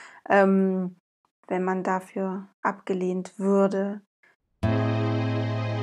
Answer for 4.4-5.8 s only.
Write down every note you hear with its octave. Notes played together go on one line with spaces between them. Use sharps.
A2 C4 E4 G#4 C5 D#5